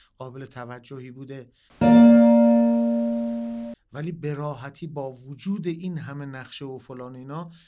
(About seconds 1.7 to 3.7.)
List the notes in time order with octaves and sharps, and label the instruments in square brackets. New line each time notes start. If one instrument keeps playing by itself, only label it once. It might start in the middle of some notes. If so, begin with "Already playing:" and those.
[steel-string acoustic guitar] A#3 D5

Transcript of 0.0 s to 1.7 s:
قابل توجهی بوده.